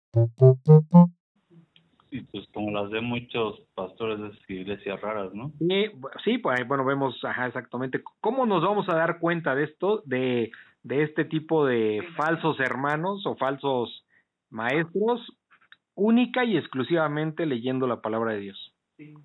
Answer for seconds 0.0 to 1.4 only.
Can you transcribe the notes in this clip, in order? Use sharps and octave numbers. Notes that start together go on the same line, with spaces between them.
A#2
C3
D#3
F3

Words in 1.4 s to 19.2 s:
Y pues como las de muchos pastores de esas iglesias raras, ¿no? Y, sí, pues bueno, vemos, ajá, exactamente. ¿Cómo nos vamos a dar cuenta de esto, de, de este tipo de falsos hermanos o falsos maestros? Única y exclusivamente leyendo la palabra de Dios, Sí.